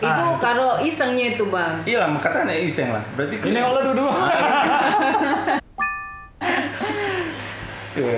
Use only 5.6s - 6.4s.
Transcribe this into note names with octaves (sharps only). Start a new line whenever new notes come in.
G5 D6 A6 D#7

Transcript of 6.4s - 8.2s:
Iya.